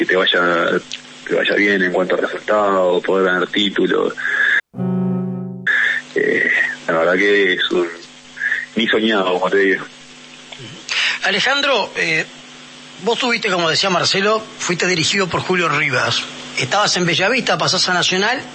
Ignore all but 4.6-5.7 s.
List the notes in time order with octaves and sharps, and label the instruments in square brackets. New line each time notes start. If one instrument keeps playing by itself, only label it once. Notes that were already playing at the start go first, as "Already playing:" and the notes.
[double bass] C3 F#3